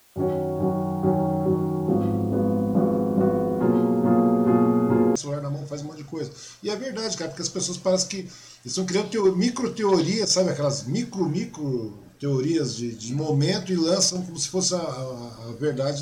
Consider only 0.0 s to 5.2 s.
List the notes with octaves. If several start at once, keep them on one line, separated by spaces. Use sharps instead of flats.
F#2 D#3 F#3 C#4 F#4
F#2 D#3 F#3 C#4 F#4
F#2 D#3 F#3 C#4 F#4
F#2 D#3 F#3 C#4 F#4
G#1 G#2 F3 B3 F#4
G#1 G#2 F3 B3 F#4
G#1 G#2 F3 B3 F#4
G#1 G#2 F3 B3 F#4
B2 F#3 A#3 F4 G#4
B2 F#3 A#3 F4 G#4
B2 F#3 A#3 F4 G#4
B2 F#3 A#3 F4 G#4